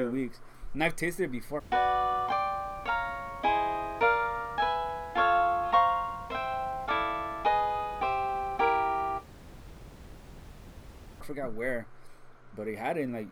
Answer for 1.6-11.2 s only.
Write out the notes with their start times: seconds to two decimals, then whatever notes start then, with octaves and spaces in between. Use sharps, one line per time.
1.72 F#4 B4 D5
2.28 D5 G5 C6
2.85 C#5 F5 A#5
3.43 E4 G#4 C5 D#5
4.01 A#4 D5 F5
4.58 B4 E5 G#5
5.15 F4 A4 C#5 F5
5.72 C5 F5 A#5 C#6
6.30 C5 E5 G5
6.88 E4 A4 D5 F5
7.45 G#4 B4 D#5
8.01 G4 C5 E5
8.59 E4 G4 A#4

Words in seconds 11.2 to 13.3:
I forgot where, but he had it in like.